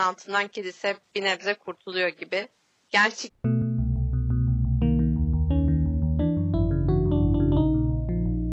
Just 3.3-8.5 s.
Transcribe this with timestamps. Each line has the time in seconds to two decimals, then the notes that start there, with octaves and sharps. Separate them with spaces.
3.44 B2 A3
3.62 B2
3.79 C2
3.96 C2
4.13 B2
4.30 B2
4.47 C2
4.65 C2
4.82 D#3 A#3
4.99 D#3
5.16 D#2
5.33 D#2
5.50 D#3 C#4
5.68 D#3
5.86 D#2
6.02 D#2
6.19 E3 D4
6.37 F#2
6.54 G#1 E4
6.71 C#3
6.88 E3 F#4
7.06 F#2
7.11 D4
7.23 G#1
7.34 D4
7.40 C#3
7.52 D4
7.57 A#1 D#4
7.74 A#2
7.91 A#1
8.09 F3
8.26 A#1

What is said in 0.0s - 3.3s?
altından kilise bir nebze kurtuluyor gibi. Gerçi